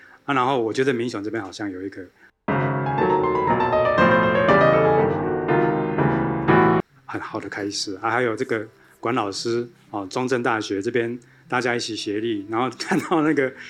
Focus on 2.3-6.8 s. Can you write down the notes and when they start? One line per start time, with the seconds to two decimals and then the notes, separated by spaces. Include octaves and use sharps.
2.48 G#1 F#2 C#3
2.86 G#5
2.98 F1 D#2 D#3 F#3 A5
3.10 A#5
3.23 C6
3.35 B5
3.47 B1 A#2 F#3 A#5
3.60 A5
3.73 D#5
3.85 D5
3.98 B1 A2 F3 C5
4.11 C5
4.23 C5
4.35 C#5
4.48 E2 C#3 E3 G3 D5
4.61 D#5
4.73 A4
4.85 G#4
4.98 G1 G2 D#3 G4
5.23 F#4
5.48 C#2 C3 D#3 F#3 F4
5.98 E1 D2 C#3 E3 G3
6.47 B1 A2 E3 G3 F#4